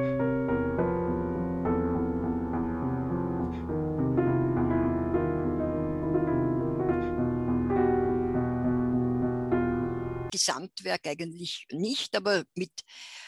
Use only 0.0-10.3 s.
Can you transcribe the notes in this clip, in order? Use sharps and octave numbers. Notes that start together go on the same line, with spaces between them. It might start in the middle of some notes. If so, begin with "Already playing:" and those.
Already playing: C3 C#5
C3 A#4
E2 A#4
F3 B4
E2
F3
E2 A4
E2
E2
E2
C3
F3
E2
D#3
C3
F4
C3 E4
E2
E4
E2
D#3 F4
E2
D#4
D#3
D#3 E4
F4
C3 E4
D#3
F#4
E2 F4
B2
E2
G4
B2 F#4
E2
B2
B2
B2
B2
E2 F4
E2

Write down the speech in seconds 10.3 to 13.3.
Gesamtwerk eigentlich nicht, aber mit